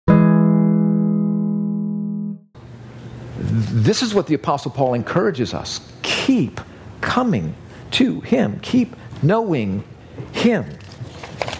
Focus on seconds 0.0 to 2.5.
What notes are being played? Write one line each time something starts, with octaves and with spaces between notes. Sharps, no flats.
E3 G#3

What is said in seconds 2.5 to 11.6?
this is what the Apostle Paul encourages us keep coming to Him, keep knowing Him.